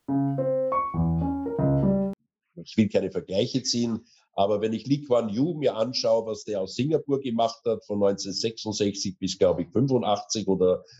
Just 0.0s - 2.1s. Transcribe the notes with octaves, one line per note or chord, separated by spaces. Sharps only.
C#3
C4
C#6
E2
C#4
A#4
C#2
G3